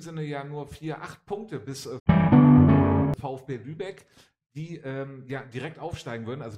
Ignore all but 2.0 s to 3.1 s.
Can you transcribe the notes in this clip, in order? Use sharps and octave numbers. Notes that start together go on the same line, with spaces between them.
F#2 E3 G3
D3 B3 D4
F#2
A3 C#4
D3